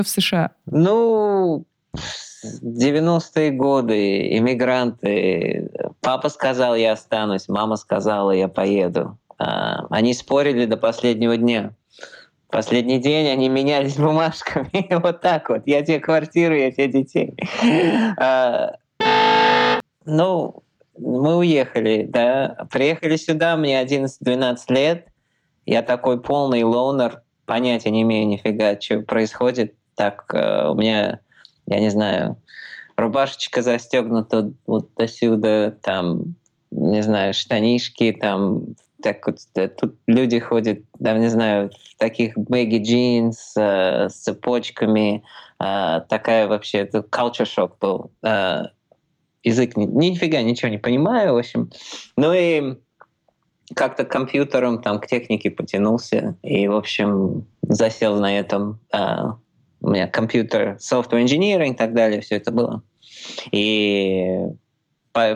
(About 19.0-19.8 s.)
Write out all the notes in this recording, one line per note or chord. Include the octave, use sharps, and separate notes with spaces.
B3 A4